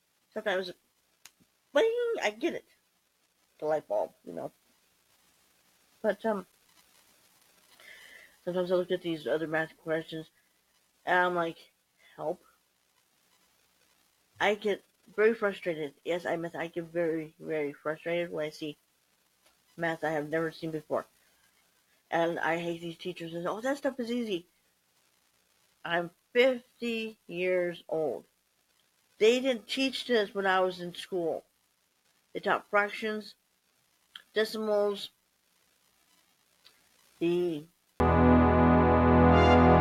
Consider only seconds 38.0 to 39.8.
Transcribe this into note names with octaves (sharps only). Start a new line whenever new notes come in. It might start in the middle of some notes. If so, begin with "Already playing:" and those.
Already playing: E2 B2 G#3 B3 D4
F5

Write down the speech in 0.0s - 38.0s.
sometimes, bing, I get it. The light bulb, you know. But um, sometimes I look at these other math questions, and I'm like, help. I get very frustrated. Yes, I admit I get very, very frustrated when I see math I have never seen before. And I hate these teachers and oh that stuff is easy. I'm 50 years old. They didn't teach this when I was in school. They taught fractions, decimals, the